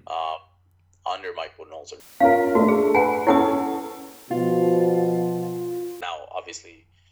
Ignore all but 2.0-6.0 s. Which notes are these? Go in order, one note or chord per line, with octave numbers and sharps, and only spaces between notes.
C#4 F4 A#4 F5
A3 D4 F#4
G#4
B4 F#5 G#5
C#4 E4 A4 C#5 F#5 D#6
B2 F3 F4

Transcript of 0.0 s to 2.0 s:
uh, under Mike Budenholzer.